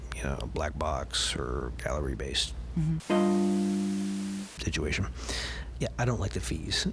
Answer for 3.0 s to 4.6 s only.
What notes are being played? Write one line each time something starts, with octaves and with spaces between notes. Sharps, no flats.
G2 F4 D#5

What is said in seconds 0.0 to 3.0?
you know, a black box or gallery based Mm-hmm.